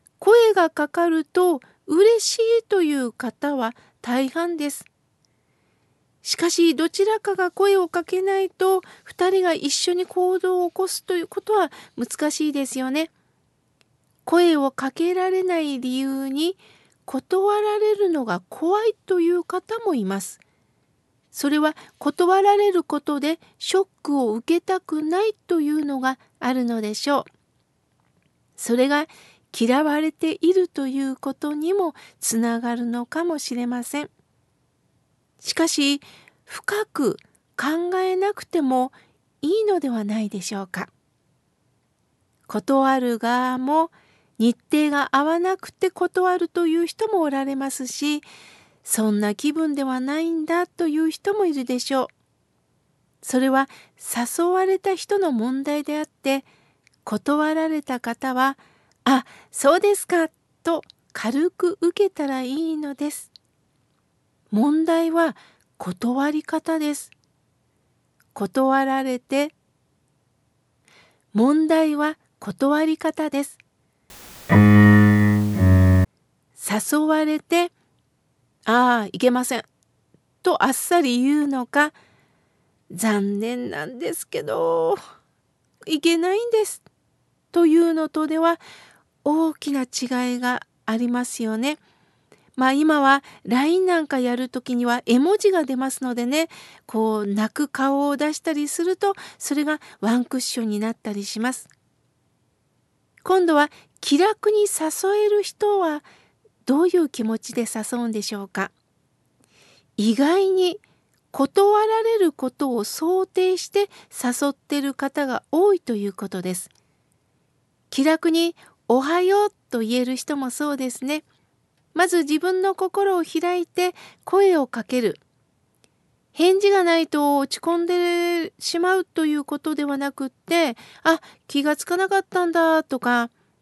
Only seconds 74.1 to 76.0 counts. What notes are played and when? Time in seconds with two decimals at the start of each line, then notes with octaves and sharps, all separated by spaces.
74.49 G#2
75.55 F#2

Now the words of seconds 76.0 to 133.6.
誘われて、ああ、いけません。とあっさり言うのか、残念なんですけど、いけないんです。というのとでは大きな違いがありますよね。まあ今は LINE なんかやるときには絵文字が出ますのでね、こう泣く顔を出したりすると、それがワンクッションになったりします。今度は気楽に誘える人はどういう気持ちで誘うんでしょうか意外に断られることを想定して誘ってる方が多いということです。気楽におはようと言える人もそうですね。まず自分の心を開いて声をかける。返事がないと落ち込んでしまうということではなくって、あ、気がつかなかったんだとか、